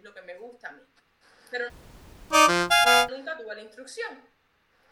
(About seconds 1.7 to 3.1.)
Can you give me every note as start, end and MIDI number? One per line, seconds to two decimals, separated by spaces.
2.33 2.46 63
2.33 2.46 74
2.33 2.46 86
2.48 2.63 53
2.71 2.83 77
2.71 2.83 80
2.86 3.01 59
2.86 3.01 77
2.86 3.01 80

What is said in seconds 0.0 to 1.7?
es lo que me gusta a mí. Pero